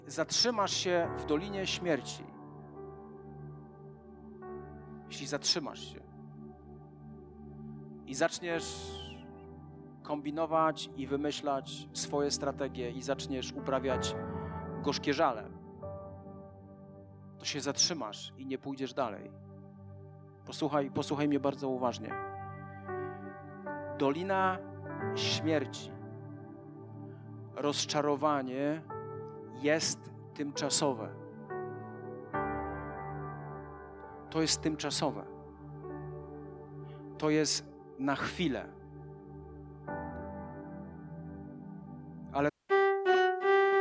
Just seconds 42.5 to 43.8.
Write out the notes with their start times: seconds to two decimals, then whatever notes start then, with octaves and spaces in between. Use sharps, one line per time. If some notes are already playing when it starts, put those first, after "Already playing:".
42.70 G4
43.06 F#4
43.43 G4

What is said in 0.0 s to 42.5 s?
zatrzymasz się w dolinie śmierci, jeśli zatrzymasz się i zaczniesz kombinować i wymyślać swoje strategie i zaczniesz uprawiać gorzkie żale, to się zatrzymasz i nie pójdziesz dalej. Posłuchaj, posłuchaj mnie bardzo uważnie. Dolina śmierci rozczarowanie jest tymczasowe. To jest tymczasowe. To jest na chwilę. Ale